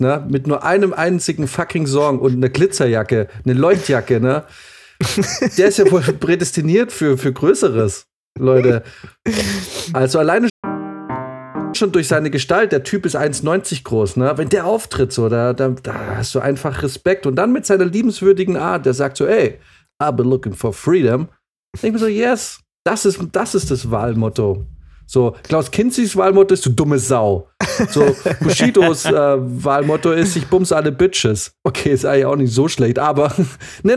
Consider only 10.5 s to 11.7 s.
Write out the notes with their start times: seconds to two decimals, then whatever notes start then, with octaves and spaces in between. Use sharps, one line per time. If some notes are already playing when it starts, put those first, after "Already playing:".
10.64 D#3 G3
11.09 C3
11.55 D#3 G3